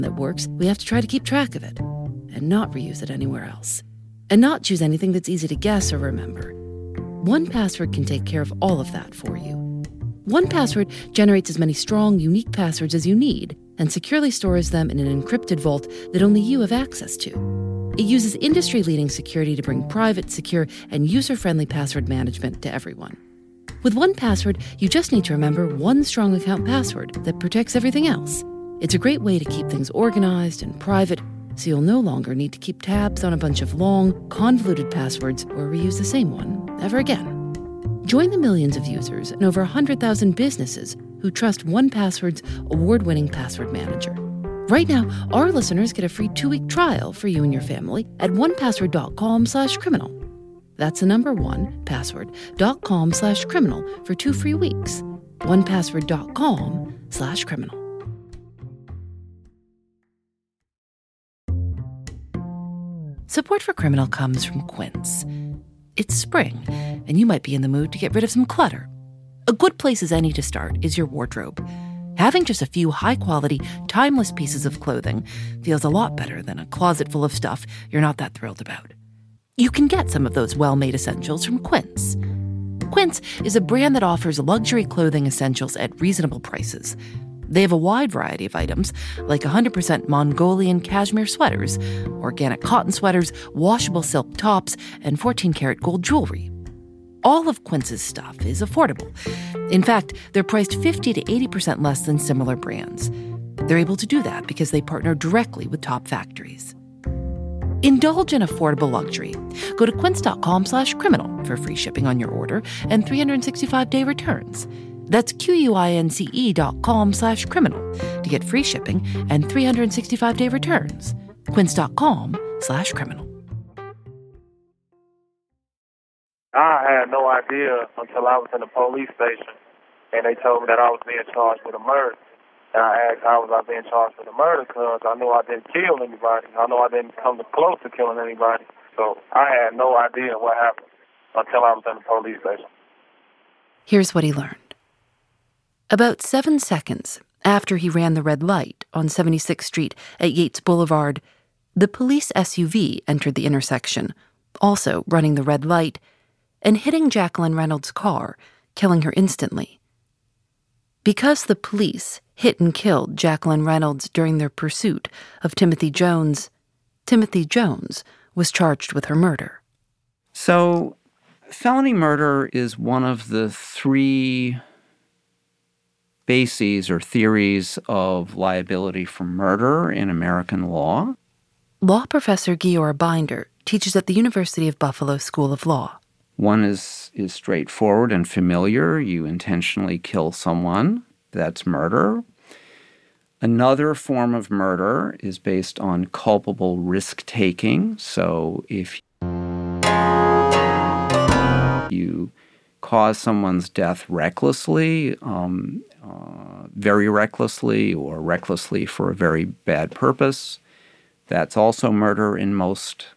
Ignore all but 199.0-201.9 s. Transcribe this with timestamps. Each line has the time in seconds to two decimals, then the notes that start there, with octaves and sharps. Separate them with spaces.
199.21 F2
199.83 C#3 F3 G#3 G#4
200.51 D#3 F#3 D#4
201.10 C3 F3 D4
201.28 F1 F2 B3 C#4 D#4 A#4 B4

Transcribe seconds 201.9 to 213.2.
you cause someone's death recklessly, um, uh, very recklessly, or recklessly for a very bad purpose. That's also murder in most